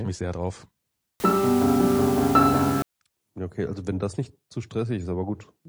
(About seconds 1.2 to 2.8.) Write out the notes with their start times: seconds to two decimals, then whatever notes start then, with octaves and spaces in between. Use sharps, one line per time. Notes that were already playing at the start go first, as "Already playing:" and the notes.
1.24 G3 E6
1.43 B2
1.62 C#2
1.80 G3
1.98 C#2
2.17 C#2
2.35 C#2 E6
2.54 C#2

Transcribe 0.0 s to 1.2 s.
ich mich sehr drauf.